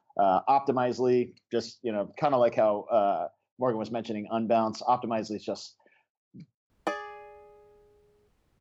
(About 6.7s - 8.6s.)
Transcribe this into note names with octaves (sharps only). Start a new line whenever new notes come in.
G#4 D5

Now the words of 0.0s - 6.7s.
Uh, Optimizely, just you know, kind of like how uh, Morgan was mentioning, Unbounce. Optimizely is just